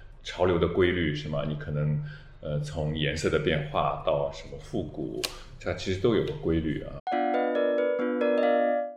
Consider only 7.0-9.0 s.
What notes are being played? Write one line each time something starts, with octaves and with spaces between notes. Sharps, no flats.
F#5
B3 D4 F4 D5 F5
B4 D#5
A#4 D5
B4
B3 D4 F4 B4
A#4 D5
D#5
D5 F5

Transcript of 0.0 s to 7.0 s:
潮流的规律是吗？你可能呃，从颜色的变化到什么复古，它其实都有个规律啊。